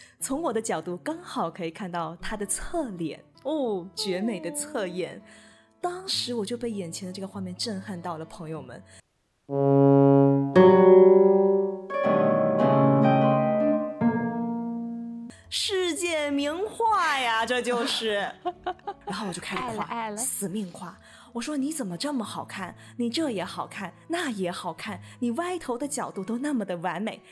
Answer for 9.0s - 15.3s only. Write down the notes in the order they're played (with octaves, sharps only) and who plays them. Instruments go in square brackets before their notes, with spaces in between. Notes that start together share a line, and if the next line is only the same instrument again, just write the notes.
[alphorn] C#3
[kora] F#3 [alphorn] G3
[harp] C#5 D5
G2 B2 D#3 E3 A3
A#2 C#3 E3 A3 C#4
A3 D#5 G5
B4 C6
D4
A#3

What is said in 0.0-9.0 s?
从我的角度刚好可以看到她的侧脸，哦，绝美的侧颜。当时我就被眼前的这个画面震撼到了，朋友们，